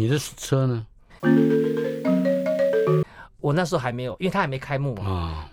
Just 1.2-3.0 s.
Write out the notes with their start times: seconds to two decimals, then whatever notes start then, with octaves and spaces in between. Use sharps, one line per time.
1.23 D#3 A#3 C#4 F4
1.37 A4
1.50 A4
1.64 A#4
1.77 A#4
1.84 C5
2.05 C4 D#5
2.07 F#3
2.25 C#5
2.46 D#5
2.59 C#5
2.73 A4
2.87 D#3 F#4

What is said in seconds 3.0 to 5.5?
我那时候还没有，因为他还没开幕嘛。